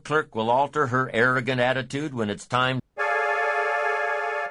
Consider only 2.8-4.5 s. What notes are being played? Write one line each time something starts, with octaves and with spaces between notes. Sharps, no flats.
G#4 A4 C#5 D5 F5 G#5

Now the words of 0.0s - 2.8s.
clerk will alter her arrogant attitude when it's time